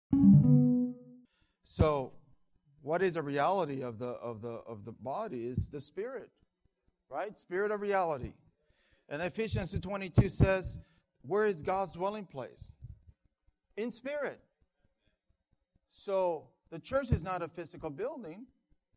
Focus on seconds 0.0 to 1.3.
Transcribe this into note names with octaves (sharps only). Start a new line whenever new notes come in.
C#4
G3
D3
B3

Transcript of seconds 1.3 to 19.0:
so what is the reality of the of the of the body is the spirit, right? Spirit of reality. And Ephesians 2:22 says, "Where is God's dwelling place? In spirit." So the church is not a physical building.